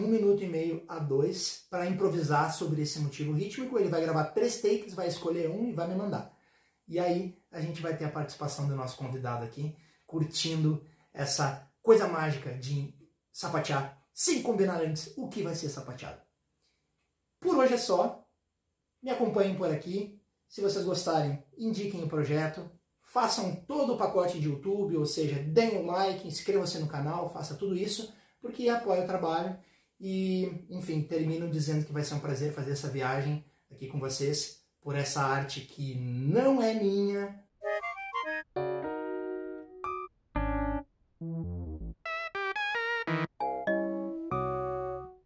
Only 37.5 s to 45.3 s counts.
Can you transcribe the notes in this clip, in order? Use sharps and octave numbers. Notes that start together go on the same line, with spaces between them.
G#4 D5 D#5
F5 C#6 D6
G5
A#4 A#5 C6 C#6
D#4 D#5 G#6
C#3 F#4 D5
D#4 A#4
D6 D#6
G#1 C#4 D4
E3
F2
D#2
A1
E5
G4
G#5
A#4
D#3 E3
C2 F5 G#5
G3 C#4 E4 D#5
C2 F#4 C#5 D6 D#6